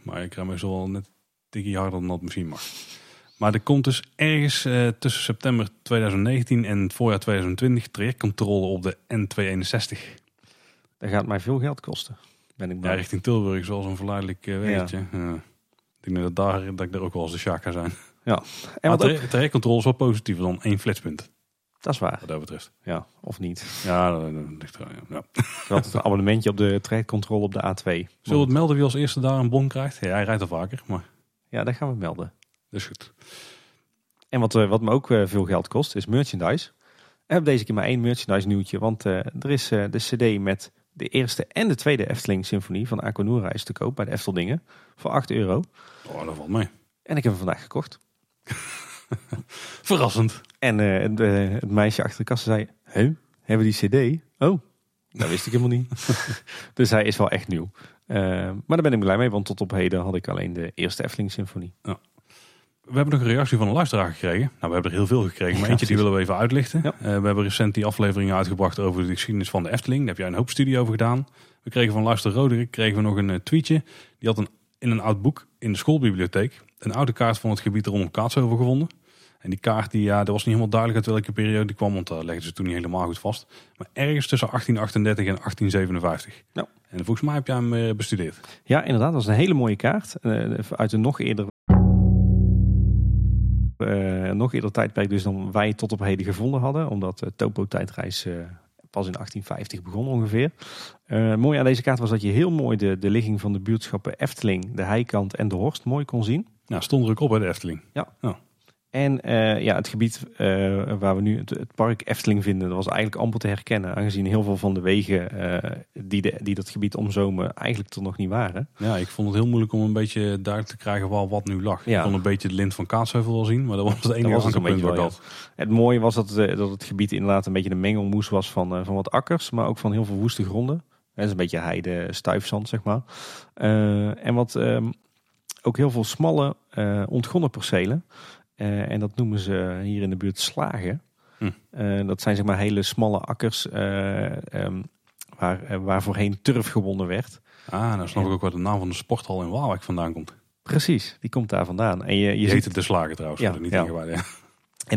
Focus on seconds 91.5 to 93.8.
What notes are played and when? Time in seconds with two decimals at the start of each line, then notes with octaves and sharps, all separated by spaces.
91.70 B1 E2 G2 F#3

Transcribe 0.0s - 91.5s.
Maar ik rij meestal wel net tikkie harder dan dat misschien mag. Maar er komt dus ergens eh, tussen september 2019 en het voorjaar 2020 trajectcontrole op de N261. Dat gaat mij veel geld kosten. Ben ik Ja, richting Tilburg is wel zo'n verleidelijk eh weggetje. Ja. Ik denk dat, daar, dat ik daar ook wel eens de sjaak ga zijn. Ja. En wat ook, trajectcontrole is wel positiever dan één flitspunt, dat is waar. wat dat betreft. Ja, of niet. Ja, dat, dat ligt er, ja. ja. Altijd een abonnementje op de trajectcontrole op de A2. Zullen we het melden wie als eerste daar een bon krijgt? Ja, hij rijdt al vaker, maar Ja, dat gaan we melden. dat is goed. En wat, eh, wat me ook eh, veel geld kost, is merchandise. Ik heb deze keer maar één merchandise nieuwtje. Want eh, er is de cd met de eerste en de tweede Efteling Symfonie van Aquanura is te koop bij de Efteldingen. Voor 8 euro. Oh, dat valt mee. En ik heb hem vandaag gekocht. Verrassend. En eh, de, het meisje achter de kassa zei, hebben we die cd? Oh, dat wist ik helemaal niet. dus hij is wel echt nieuw. Eh, maar daar ben ik blij mee, want tot op heden had ik alleen de eerste Efteling Symfonie. We hebben nog een reactie van een luisteraar gekregen. Nou, we hebben er heel veel gekregen, maar Ja, eentje die willen we even uitlichten. Ja. Eh, we hebben recent die afleveringen uitgebracht over de geschiedenis van de Efteling. Daar heb jij een hoop studie over gedaan. We kregen van luister Roderick kregen we nog een eh, tweetje. Die had een, in een oud boek in de schoolbibliotheek een oude kaart van het gebied rondom Kaatsheuvel gevonden. En die kaart, die, ja, dat was niet helemaal duidelijk uit welke periode die kwam, want daar legden ze toen niet helemaal goed vast. Maar ergens tussen 1838 en 1857. Ja. En volgens mij heb jij hem eh, bestudeerd. Ja, inderdaad, dat is een hele mooie kaart. Eh, uit een nog eerder,